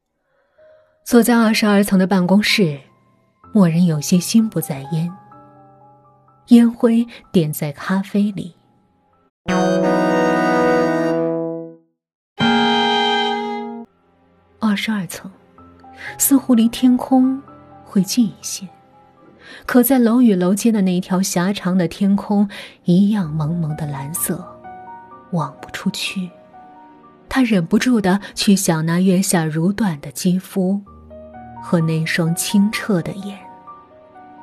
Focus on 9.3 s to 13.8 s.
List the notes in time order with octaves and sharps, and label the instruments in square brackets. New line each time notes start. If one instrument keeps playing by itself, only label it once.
[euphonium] E3 [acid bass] F#3 [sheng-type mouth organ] D#6 F#6 G6
[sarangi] B3 [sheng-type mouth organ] D#4 A#5
[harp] A#3 [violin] G#4 [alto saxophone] G5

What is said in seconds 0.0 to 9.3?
坐在二十二层的办公室，默人有些心不在焉。烟灰点在咖啡里。